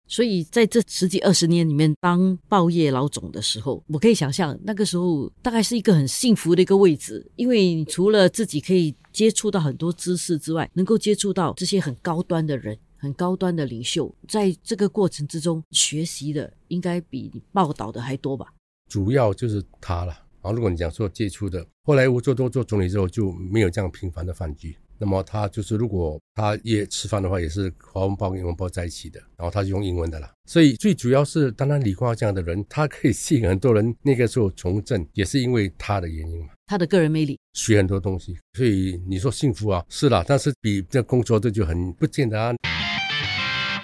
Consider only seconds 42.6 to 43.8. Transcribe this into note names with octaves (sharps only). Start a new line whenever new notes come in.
E2
G#3 F5
G5
A4 D5
G2 F#5
G3 C5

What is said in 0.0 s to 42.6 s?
所以在这十几二十年里面，当报业老总的时候，我可以想象那个时候大概是一个很幸福的一个位置，因为除了自己可以接触到很多知识之外，能够接触到这些很高端的人、很高端的领袖，在这个过程之中学习的应该比你报道的还多吧？主要就是他了。然后如果你讲说接触的，后来吴作东做总理之后就没有这样频繁的饭局。那么他就是，如果他也吃饭的话，也是华文包跟英文包在一起的，然后他就用英文的啦。所以最主要是，当然李光耀这样的人，他可以吸引很多人。那个时候从政也是因为他的原因嘛，他的个人魅力，学很多东西。所以你说幸福啊，是啦，但是比这工作这就很不见得啊。